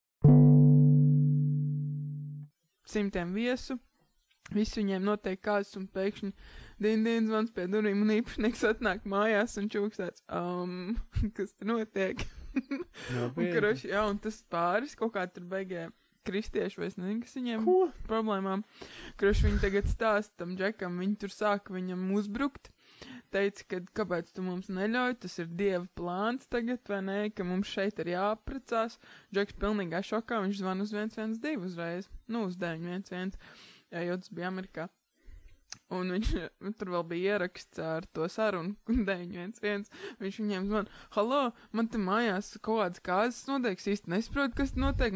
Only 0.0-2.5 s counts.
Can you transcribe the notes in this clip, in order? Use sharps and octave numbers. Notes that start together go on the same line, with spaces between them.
D3 B3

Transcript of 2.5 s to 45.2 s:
simtiem viesu. Visi viņiem noteikti kāds, un pēkšņi dienas zvans pie durvīm, un īpašnieks atnāk mājās un čūks tāds, um, kas tur notiek? Un, kroši, jā, un tas pāris kaut kā tur beigē kristieši, vai es nezinu, kas viņiem Ko? problēmām. Kroši viņi tagad stāsta tam džekam, viņi tur sāka viņam uzbrukt. Teica, ka kāpēc tu mums neļauj, tas ir dieva plāns tagad, vai nē, ka mums šeit ir jāaprecās. Džeks pilnīgā šokā, viņš zvan uz 112 uzreiz, nu uz 911, jā, jo tas bija Amerikā. Un viņš tur vēl bija ieraksts ar to sarunu, 911. Viņš viņiem zvan, halo, man te mājās kaut kādas kāzas notiek, es īsti nesaprotu, kas notiek.